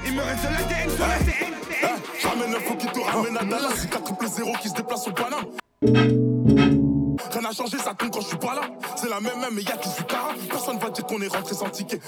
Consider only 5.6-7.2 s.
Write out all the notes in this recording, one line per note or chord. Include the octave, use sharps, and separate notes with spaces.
B2 A3 D4
D2 C#3 G#3 C#4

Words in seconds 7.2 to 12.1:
Rien n'a changé, ça tombe quand je suis pas là. C'est la même même, mais y'a qui suis cara. Personne va dire qu'on est rentré sans ticket.